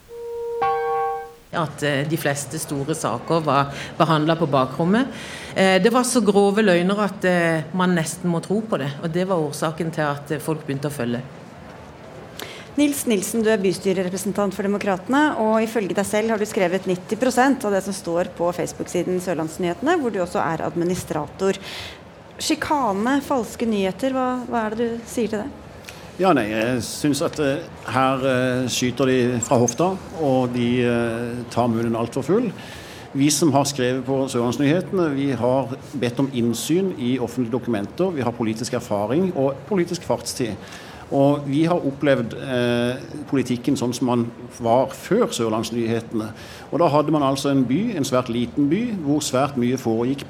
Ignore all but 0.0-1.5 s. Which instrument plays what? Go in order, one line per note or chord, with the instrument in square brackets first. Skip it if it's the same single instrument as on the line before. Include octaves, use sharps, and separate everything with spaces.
[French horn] A#4
[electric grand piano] G5 C#6